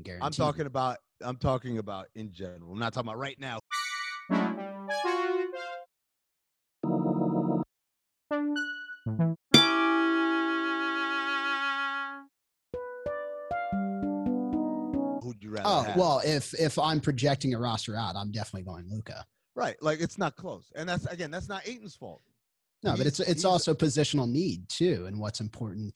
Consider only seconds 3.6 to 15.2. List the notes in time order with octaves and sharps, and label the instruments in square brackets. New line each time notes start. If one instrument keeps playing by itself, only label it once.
[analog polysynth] D6 F#6 A#6 B6 C#7
F#3 G#3 A3 C#4 D4 E4
G3
D5 G#5 G#6
F4 F#4
C5 F5
[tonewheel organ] D3 F3 F#3 A#3 D#4 E4
[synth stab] D4
F#6
A2
E3
[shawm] C#4 [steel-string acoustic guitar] E4 G4 G#5 [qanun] D6
[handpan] B4
D5
F5
G3
D4
B3
D#4
C#4